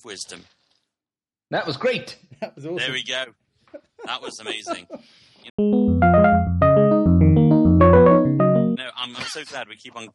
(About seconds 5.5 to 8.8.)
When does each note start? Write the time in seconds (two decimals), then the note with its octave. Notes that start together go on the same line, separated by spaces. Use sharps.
5.58 G#3
5.73 B3
5.88 F2
6.02 F3 F5
6.14 G#3 D#5
6.24 F5
6.32 F2
6.47 F2
6.61 C#3 D#5
6.77 G#3
6.91 D#4
7.06 F2
7.21 D#3
7.36 A#3
7.51 D#4
7.65 F2
7.80 F3 C#5
7.93 B3 B4
8.06 D#4 C#5
8.25 C#3
8.39 F#3 D#5
8.55 A#3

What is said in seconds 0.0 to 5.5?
wisdom. That was great. That was awesome. There we go. That was amazing. You